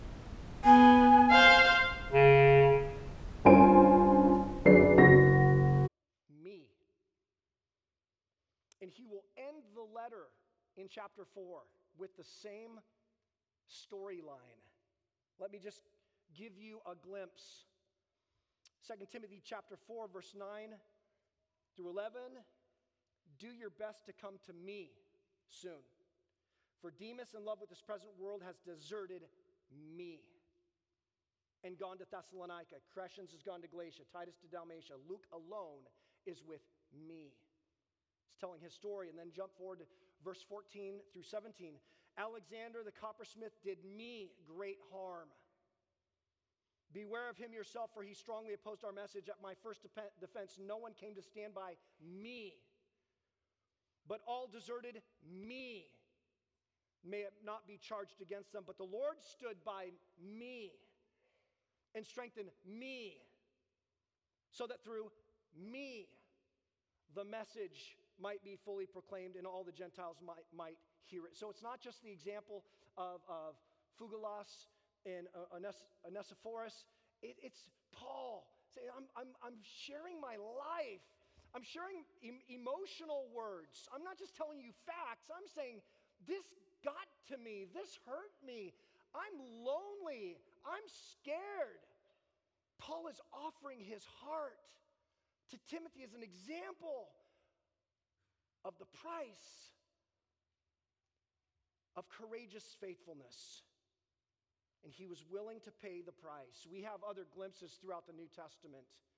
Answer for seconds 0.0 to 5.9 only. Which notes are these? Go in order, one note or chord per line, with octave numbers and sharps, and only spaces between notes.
B3 G#5
C5 F5
C#3
G2 C#4 F4 C5 G#5 D7
F#2 D3 G#4 B4 D5 C7
F#1 F#4 A#6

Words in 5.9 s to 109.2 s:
me. And he will end the letter in chapter 4 with the same storyline. Let me just give you a glimpse. 2 Timothy chapter 4 verse 9 through 11 do your best to come to me soon. For Demas in love with this present world has deserted me and gone to Thessalonica. Crescens has gone to Galatia, Titus to Dalmatia. Luke alone is with me. He's telling his story and then jump forward to verse 14 through 17. Alexander the coppersmith did me great harm. Beware of him yourself, for he strongly opposed our message. At my first defense, no one came to stand by me, but all deserted me. May it not be charged against them, but the Lord stood by me and strengthened me, so that through me the message might be fully proclaimed and all the Gentiles might, might hear it. So it's not just the example of, of Phygelus and uh, Onesiphorus, it, it's Paul saying, I'm, I'm, I'm sharing my life. I'm sharing em- emotional words. I'm not just telling you facts. I'm saying, this got to me. This hurt me. I'm lonely. I'm scared. Paul is offering his heart to Timothy as an example of the price of courageous faithfulness. And he was willing to pay the price. We have other glimpses throughout the New Testament.